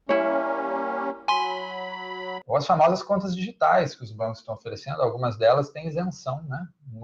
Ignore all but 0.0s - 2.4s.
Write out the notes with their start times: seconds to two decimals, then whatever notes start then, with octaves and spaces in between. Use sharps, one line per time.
0.09 G3 A#3 C#4 E4 C#5
1.28 F#3 G#5 B5 C6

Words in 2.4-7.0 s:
Ou as famosas contas digitais que os bancos estão oferecendo, algumas delas têm isenção, né?